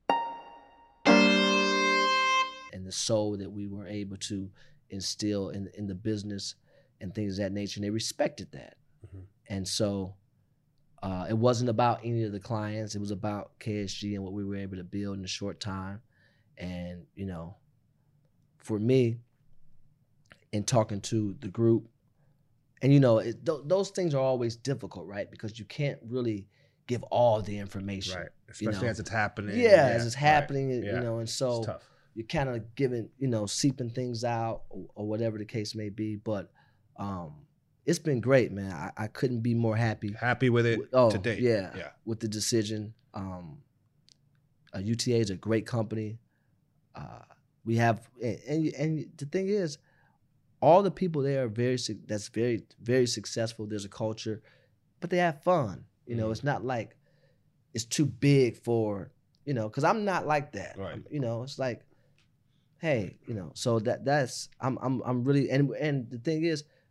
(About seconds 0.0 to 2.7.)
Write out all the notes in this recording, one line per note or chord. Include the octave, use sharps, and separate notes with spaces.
A#5
G3 A#3 D4 C5